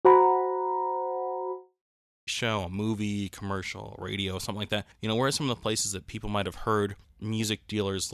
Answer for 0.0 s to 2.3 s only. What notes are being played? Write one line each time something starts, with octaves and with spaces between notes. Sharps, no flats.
F#4 C5 F#5 A#5 B5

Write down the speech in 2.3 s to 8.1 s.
show, a movie, commercial, radio, something like that. You know where are some of the places that people might have heard music dealers